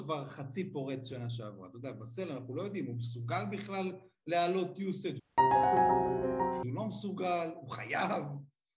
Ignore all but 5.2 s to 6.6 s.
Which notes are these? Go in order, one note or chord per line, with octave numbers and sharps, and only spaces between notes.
C3 A#5
C4 G#5
F#5
F#3 G#5
C3 A#5
C3
C4
F#3 A#5